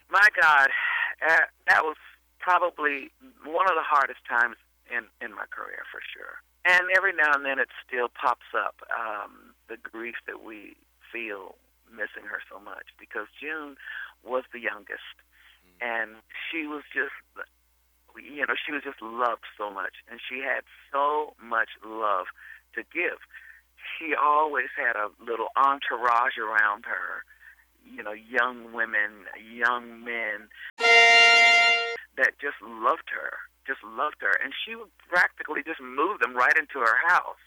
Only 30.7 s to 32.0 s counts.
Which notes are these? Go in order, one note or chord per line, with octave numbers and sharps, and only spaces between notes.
A#4 F5